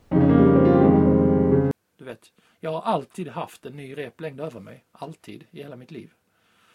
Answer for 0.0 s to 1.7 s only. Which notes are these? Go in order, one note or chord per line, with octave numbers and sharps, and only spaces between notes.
F2 C#3 D#4
C#4
A#3
G3
A#3
C4
F4
G4
F2 C3 D#3 G#3
G3
C4
C#3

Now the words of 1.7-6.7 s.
Du vet, jag har alltid haft en ny replängd över mig. Alltid i hela mitt liv.